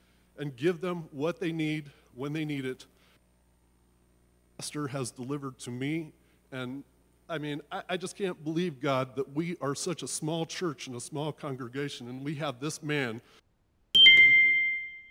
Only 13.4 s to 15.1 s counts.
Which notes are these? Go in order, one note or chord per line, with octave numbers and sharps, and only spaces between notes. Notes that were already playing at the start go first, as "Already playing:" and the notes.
G7
C7
C7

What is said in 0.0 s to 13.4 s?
and give them what they need when they need it. Pastor has delivered to me, and I mean, I, I just can't believe, God, that we are such a small church and a small congregation, and we have this man